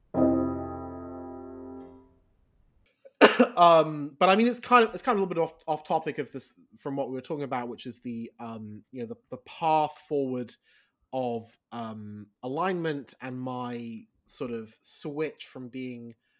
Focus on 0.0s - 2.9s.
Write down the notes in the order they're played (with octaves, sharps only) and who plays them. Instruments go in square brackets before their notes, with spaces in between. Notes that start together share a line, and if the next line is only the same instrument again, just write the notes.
[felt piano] F2 C3 E3 C5 D#5